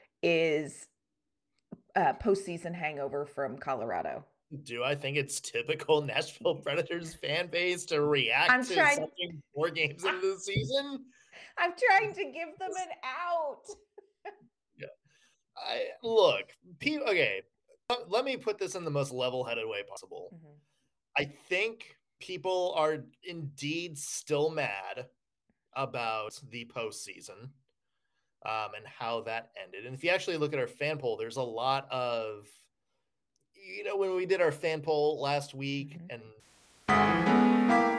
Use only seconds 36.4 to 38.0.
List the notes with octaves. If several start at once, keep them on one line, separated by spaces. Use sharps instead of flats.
G#1 D2 G#3 F#5 D#6 B6
E3 F3
G#3 A3 B3 C#4
A#3 E4 F5 G5 D6 B6